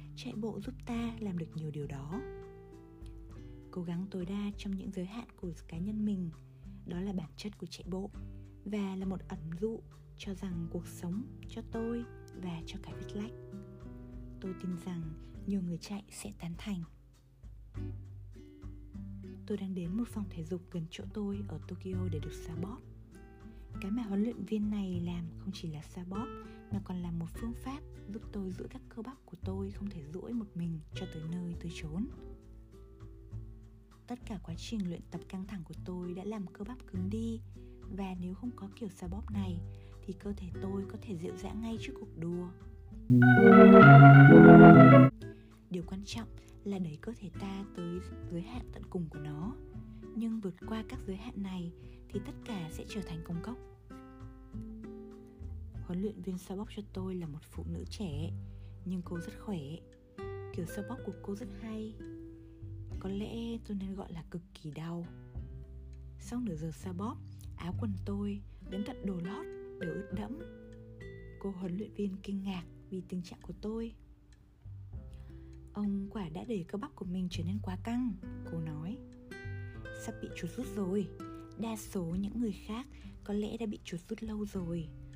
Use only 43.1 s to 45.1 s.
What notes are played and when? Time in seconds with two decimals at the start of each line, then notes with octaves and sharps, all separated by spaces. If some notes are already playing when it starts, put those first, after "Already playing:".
Already playing: B2
43.22 F#5
43.37 G3 A#3
43.52 E5
43.73 E5
43.82 C#3 F5
44.14 F#5
44.28 E3 G#3 B3
44.43 F5
44.74 C3 E5
44.92 C#5